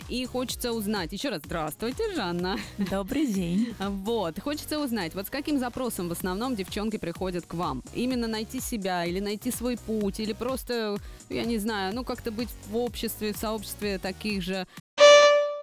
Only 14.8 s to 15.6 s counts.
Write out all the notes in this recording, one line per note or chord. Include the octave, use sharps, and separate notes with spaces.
D5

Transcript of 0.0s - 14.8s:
И хочется узнать, еще раз, здравствуйте, Жанна. Добрый день. Вот, хочется узнать, вот с каким запросом в основном девчонки приходят к вам? Именно найти себя или найти свой путь, или просто, я не знаю, ну как-то быть в обществе, в сообществе таких же,